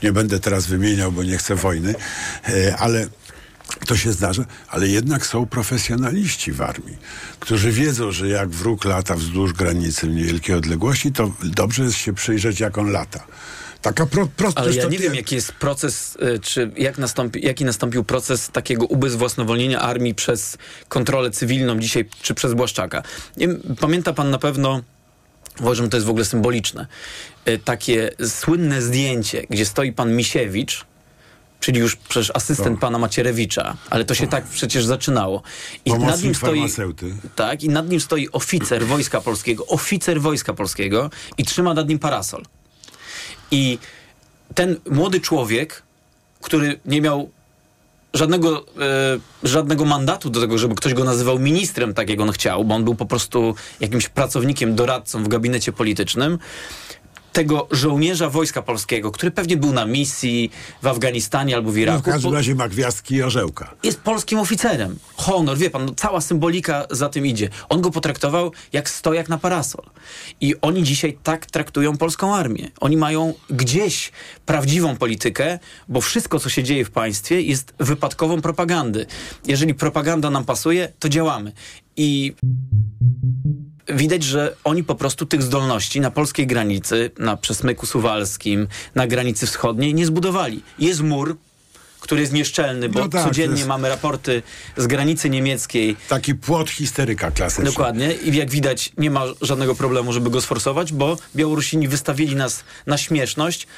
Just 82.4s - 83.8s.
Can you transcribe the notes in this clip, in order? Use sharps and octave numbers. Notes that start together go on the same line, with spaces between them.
C3
G#2
B2
C3
D3